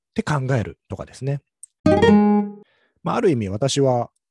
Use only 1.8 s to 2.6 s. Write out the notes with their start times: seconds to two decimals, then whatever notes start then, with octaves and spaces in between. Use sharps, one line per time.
1.86 D#4
1.91 G4
1.97 G#4
2.02 A#4
2.08 G#3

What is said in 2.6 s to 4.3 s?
まあ、ある意味私は